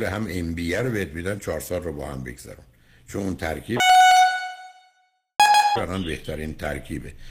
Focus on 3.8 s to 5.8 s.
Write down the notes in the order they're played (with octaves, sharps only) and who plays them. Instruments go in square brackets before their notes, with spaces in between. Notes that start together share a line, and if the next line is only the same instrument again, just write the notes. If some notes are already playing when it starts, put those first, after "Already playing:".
Already playing: [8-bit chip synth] F#5
G#5
G#5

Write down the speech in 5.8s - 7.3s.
الان بهترین ترکیبه.